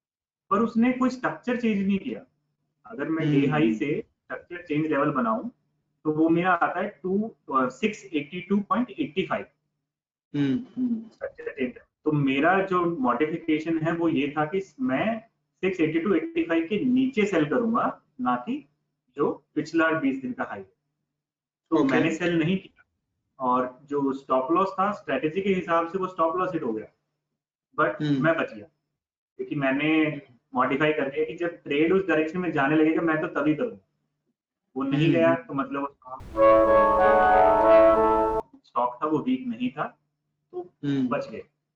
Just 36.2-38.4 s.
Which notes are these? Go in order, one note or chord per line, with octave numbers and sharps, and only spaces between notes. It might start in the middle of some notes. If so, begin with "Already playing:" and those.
E4 G#4 C#5 E5
G#3 D#4 A4 C#5
A3 D#4 G#4 C#5 F#5
D#4 A4 E5
E4 A4 C#5 E5
A3 E4 A4 E5